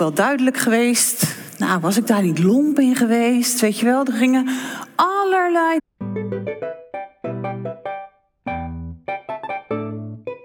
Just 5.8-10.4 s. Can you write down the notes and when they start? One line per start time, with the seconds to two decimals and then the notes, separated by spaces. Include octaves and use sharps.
6.01 A2 G3 B3
6.16 A4
6.32 G4 B4
6.47 A4 D5
6.62 B4 E5
6.94 D5 G5
7.24 B2 G3 B3 E4 B4 E5
7.44 D5 G5
7.65 B4 E5
7.85 D5 G5
8.46 E2 B2 B3 D5 G5
9.08 D5 G5
9.29 E5 A5
9.43 A5
9.49 D5 G5
9.70 A2 A3 D4 A4 D5
10.27 B4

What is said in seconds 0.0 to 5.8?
wel duidelijk geweest. Nou, was ik daar niet lomp in geweest? Weet je wel, er gingen allerlei